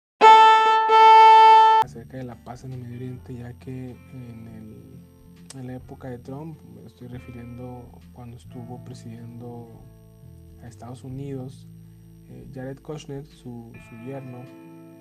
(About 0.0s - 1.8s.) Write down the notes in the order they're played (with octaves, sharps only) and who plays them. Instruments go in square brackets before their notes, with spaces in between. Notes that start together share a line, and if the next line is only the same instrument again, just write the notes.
[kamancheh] A4
A4